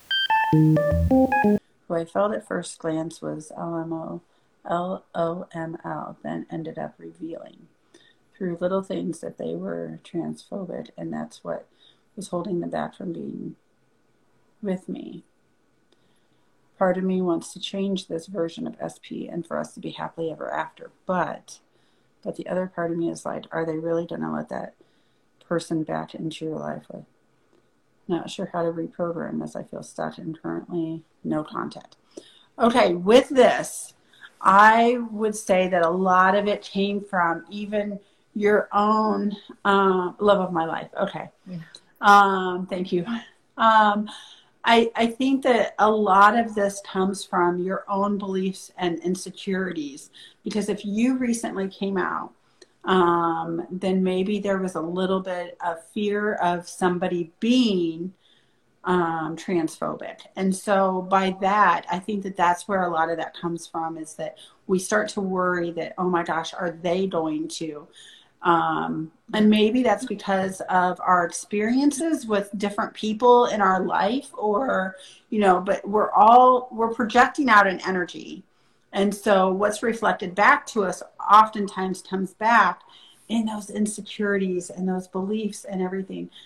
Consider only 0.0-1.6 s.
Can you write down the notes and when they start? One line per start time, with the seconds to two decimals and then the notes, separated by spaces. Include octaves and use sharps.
0.11 G6
0.30 A5
0.53 D#3
0.77 D5
0.91 E2
1.11 C4
1.32 G#5
1.44 G#3